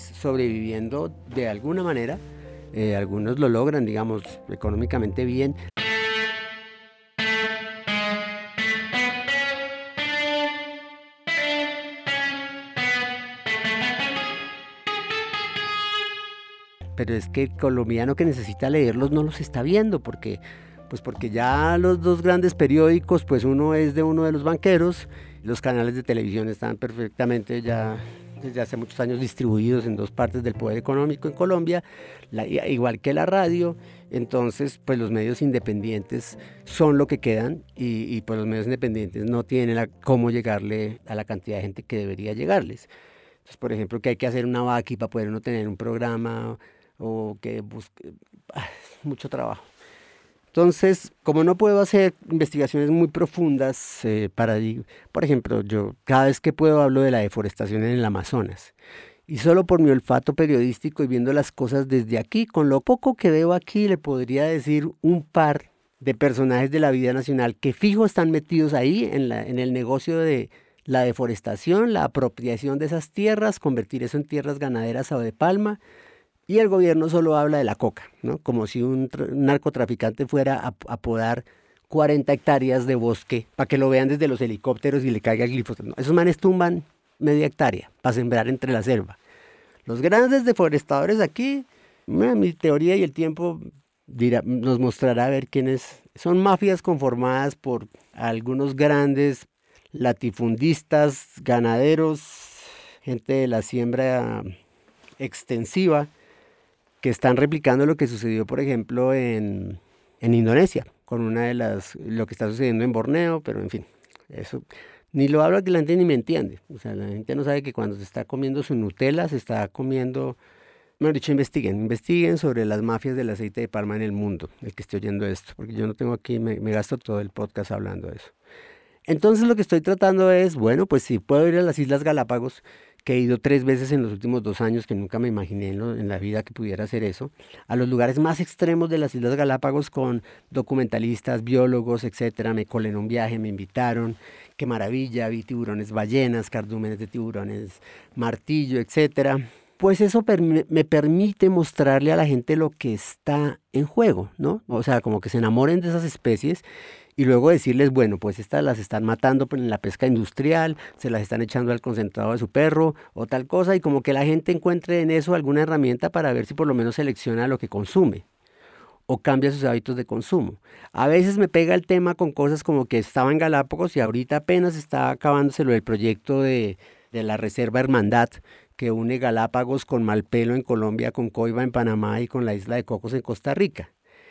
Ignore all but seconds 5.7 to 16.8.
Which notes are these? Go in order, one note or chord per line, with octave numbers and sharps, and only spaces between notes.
A3
A3
G#3
A3
B3
C#4
D4
E4
D4
C#4
B3
A3
A3
B3
C#4
G#4
G#4
A4
G#4
G#4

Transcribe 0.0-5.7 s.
sobreviviendo de alguna manera. Eh, algunos lo logran, digamos, económicamente bien,